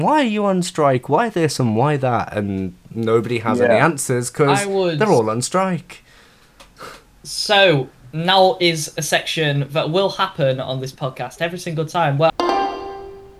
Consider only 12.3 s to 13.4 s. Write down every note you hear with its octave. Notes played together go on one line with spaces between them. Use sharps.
F4
G4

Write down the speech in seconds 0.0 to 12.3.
Why are you on strike? Why this and why that?" And nobody has any answers because would- they're all on strike. So now is a section that will happen on this podcast every single time where